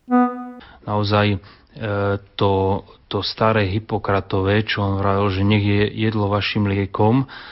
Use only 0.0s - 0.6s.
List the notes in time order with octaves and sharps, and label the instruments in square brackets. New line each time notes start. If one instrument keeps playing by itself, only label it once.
[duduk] B3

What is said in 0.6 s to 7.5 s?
naozaj e, to, to staré Hipokratové, čo on vravil, že nech je jedlo vašim liekom